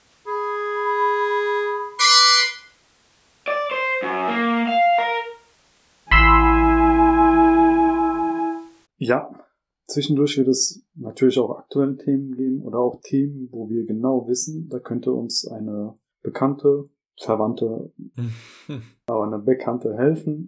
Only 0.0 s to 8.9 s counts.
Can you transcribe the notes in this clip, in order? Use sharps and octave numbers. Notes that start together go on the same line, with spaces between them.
G#4 B5
B4 C6 D6
D5
C5
F#2
A#3
F5
A#4 A#5
A1 E4 G#5 B5 C6 E6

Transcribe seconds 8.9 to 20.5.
Ja, zwischendurch wird es natürlich auch aktuelle Themen geben oder auch Themen, wo wir genau wissen, da könnte uns eine bekannte, verwandte, aber eine Bekannte helfen.